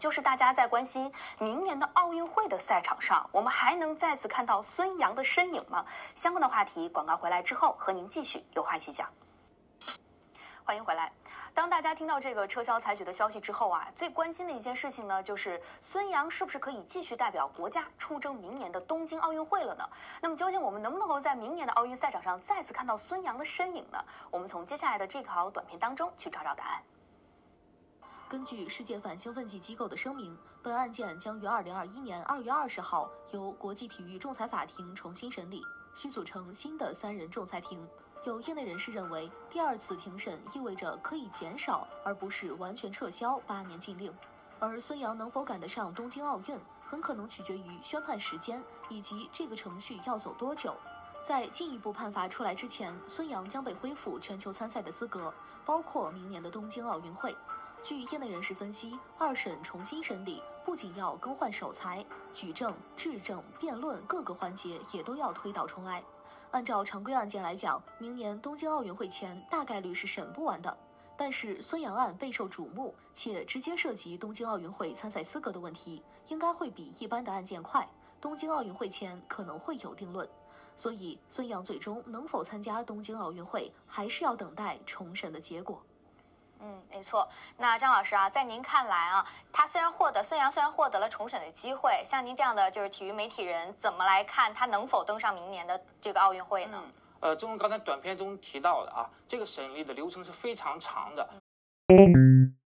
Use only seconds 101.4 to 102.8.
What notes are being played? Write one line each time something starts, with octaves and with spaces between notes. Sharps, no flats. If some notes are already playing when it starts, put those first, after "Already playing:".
F#3
G3
F3
C3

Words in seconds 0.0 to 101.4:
就是大家在关心明年的奥运会的赛场上，我们还能再次看到孙杨的身影吗？相关的话题，广告回来之后和您继续有话一起讲。欢迎回来。当大家听到这个撤销采取的消息之后啊，最关心的一件事情呢，就是孙杨是不是可以继续代表国家出征明年的东京奥运会了呢？那么究竟我们能不能够在明年的奥运赛场上再次看到孙杨的身影呢？我们从接下来的这条短片当中去找找答案。根据世界反兴奋剂机构的声明，本案件将于二零二一年二月二十号由国际体育仲裁法庭重新审理，需组成新的三人仲裁庭。有业内人士认为，第二次庭审意味着可以减少而不是完全撤销八年禁令，而孙杨能否赶得上东京奥运，很可能取决于宣判时间以及这个程序要走多久。在进一步判罚出来之前，孙杨将被恢复全球参赛的资格，包括明年的东京奥运会。据业内人士分析，二审重新审理不仅要更换首裁，举证、质证、辩论各个环节也都要推倒重来。按照常规案件来讲，明年东京奥运会前大概率是审不完的。但是孙杨案备受瞩目，且直接涉及东京奥运会参赛资格的问题，应该会比一般的案件快。东京奥运会前可能会有定论，所以孙杨最终能否参加东京奥运会，还是要等待重审的结果。嗯，没错。那张老师啊，在您看来啊，他虽然获得孙杨虽然获得了重审的机会，像您这样的就是体育媒体人，怎么来看他能否登上明年的这个奥运会呢？呃，正如刚才短片中提到的啊，这个审理的流程是非常长的。